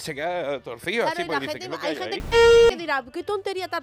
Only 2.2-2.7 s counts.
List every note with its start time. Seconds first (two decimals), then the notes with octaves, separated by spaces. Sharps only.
2.31 A#4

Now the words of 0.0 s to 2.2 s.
se queda torcida. Claro, así, y pues la dice, gente, "¿Qué es lo que hay hay gente ahí?".